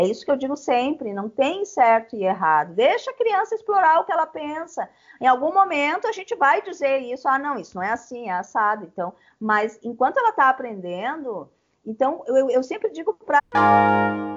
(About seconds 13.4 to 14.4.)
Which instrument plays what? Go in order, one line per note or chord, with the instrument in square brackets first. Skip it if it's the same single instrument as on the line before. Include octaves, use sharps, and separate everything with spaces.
[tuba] G#2 [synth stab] F4 D5 [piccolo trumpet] A#4 [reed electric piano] G#5